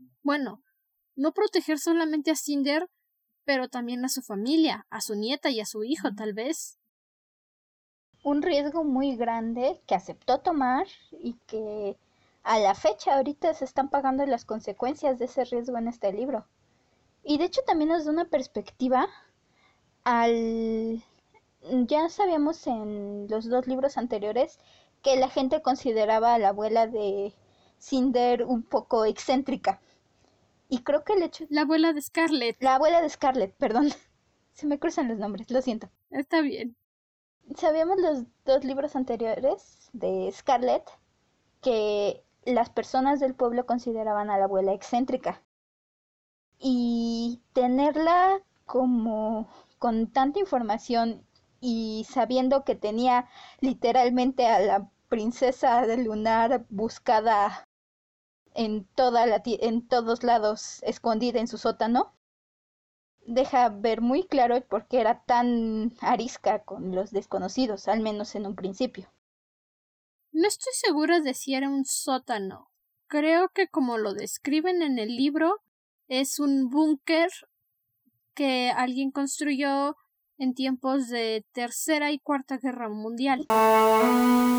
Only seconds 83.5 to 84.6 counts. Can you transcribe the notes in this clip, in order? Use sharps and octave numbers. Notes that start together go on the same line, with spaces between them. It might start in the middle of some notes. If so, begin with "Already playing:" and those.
Already playing: A3
B3